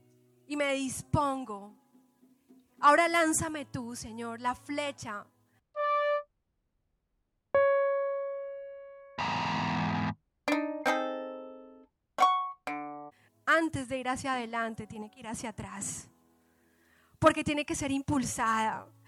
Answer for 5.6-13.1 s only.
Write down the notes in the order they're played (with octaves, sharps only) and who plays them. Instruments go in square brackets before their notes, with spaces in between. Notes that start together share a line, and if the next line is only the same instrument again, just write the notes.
[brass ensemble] D5
[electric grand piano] C#5
[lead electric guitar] E2 G#2
[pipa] D4 D#4
C4 D#4 G#4 A4
A3 F#5 C#6
D3